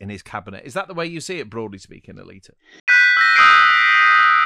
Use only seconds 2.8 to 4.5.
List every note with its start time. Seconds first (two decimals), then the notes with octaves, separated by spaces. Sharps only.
2.88 F#6 G6 B6 D#7
3.17 E6 G6 A#6
3.36 D#6 E6 G6 A#6 C7 D7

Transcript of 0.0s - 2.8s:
in his cabinet. Is that the way you see it, broadly speaking, Aletha?